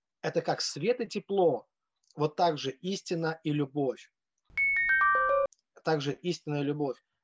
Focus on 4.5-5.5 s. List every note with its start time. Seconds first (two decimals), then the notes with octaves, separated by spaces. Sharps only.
4.57 C#7
4.76 A#6
4.89 G6
5.01 D6
5.15 C5
5.29 C#5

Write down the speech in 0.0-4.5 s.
Это как свет и тепло, вот так же истина и любовь.